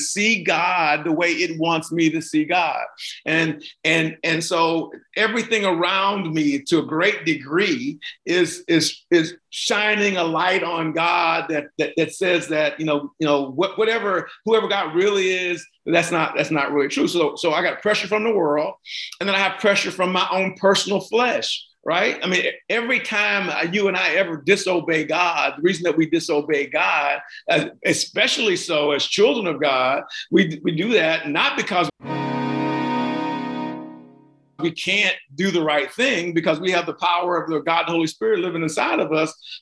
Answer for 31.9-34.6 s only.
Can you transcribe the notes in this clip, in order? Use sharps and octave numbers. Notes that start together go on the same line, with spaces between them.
C#3 F3 B3 D#4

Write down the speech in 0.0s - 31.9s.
see God the way it wants me to see God. And and and so everything around me to a great degree is is is shining a light on God that that, that says that, you know, you know, what, whatever whoever God really is, that's not that's not really true. So so I got pressure from the world and then I have pressure from my own personal flesh right? I mean, every time uh, you and I ever disobey God, the reason that we disobey God, uh, especially so as children of God, we, we do that not because